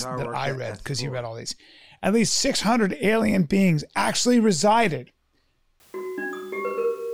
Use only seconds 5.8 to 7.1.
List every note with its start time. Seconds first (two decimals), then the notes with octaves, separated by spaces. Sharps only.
5.94 F#4
6.18 D4
6.33 D#6
6.52 G4
6.65 B4
6.78 A#4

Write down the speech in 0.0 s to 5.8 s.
that I read, because he S4. read all these. At least 600 alien beings actually resided